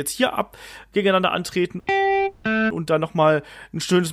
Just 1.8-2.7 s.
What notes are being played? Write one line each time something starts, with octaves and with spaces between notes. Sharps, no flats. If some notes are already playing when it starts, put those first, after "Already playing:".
G4
A3